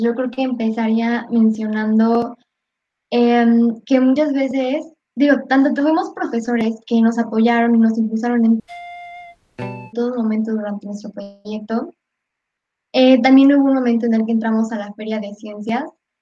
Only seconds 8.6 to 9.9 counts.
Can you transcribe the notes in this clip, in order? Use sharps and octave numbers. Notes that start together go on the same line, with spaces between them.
F5
B2 G3 A5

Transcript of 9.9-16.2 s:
todo momento durante nuestro proyecto. Eh, también hubo un momento en el que entramos a la Feria de Ciencias